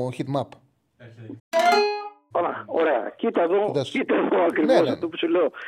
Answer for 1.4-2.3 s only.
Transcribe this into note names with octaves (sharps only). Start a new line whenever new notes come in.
E4
F4
F5
G#4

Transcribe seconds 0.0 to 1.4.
hit map. Έρχεται εκεί.